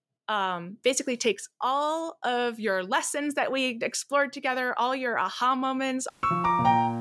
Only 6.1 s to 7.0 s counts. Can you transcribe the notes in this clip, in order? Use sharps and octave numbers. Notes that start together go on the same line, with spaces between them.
C#6 E6
F3
A#5 D6
A#2
G5 A#5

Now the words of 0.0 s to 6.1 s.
um, basically takes all of your lessons that we explored together, all your aha moments,